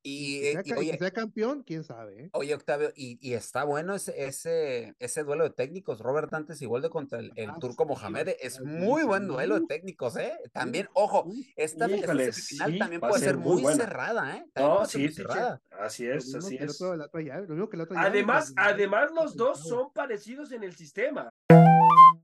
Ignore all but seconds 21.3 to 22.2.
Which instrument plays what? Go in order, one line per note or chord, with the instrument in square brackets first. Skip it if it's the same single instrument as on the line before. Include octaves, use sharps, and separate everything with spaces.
[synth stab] E3 [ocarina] F5
[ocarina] G5
A5
D6
C6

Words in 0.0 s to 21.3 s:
Y, que sea, sea campeón, quién sabe, ¿eh? Oye, Octavio, y, y, está bueno ese, ese, ese duelo de técnicos. Robert antes igual de contra el, el ah, turco Mohamed. Es muy buen duelo de técnicos, ¿eh? También, ojo, esta, esta final también puede ser muy, cerrada, ¿eh? no, sí, cerrada. Así es, así es. además, además los dos son parecidos en el sistema.